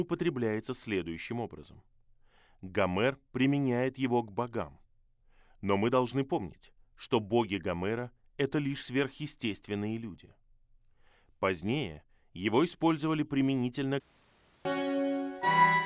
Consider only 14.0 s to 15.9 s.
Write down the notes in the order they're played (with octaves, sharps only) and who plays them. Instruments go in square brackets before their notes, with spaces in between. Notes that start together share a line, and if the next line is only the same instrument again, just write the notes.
[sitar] C#4 F#4
[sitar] E3 G3 F#4 [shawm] B5